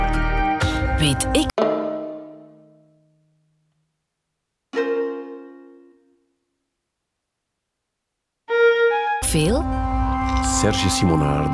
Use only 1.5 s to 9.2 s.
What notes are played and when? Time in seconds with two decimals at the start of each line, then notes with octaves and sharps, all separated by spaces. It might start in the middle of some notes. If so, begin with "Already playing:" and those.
1.58 D#3 A3
4.73 C#4 F4 A#4 C5
8.50 A#4
8.91 G#5